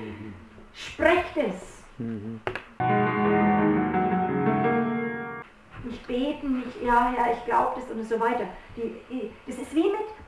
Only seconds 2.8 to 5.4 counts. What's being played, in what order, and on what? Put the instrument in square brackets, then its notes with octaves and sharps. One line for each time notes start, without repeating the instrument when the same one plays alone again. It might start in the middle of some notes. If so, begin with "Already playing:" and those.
Already playing: [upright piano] B2 F3 B3
G#3
G#3
E2
G#3
D#2
F#3
F#3
F#3
C#3
A3
A#3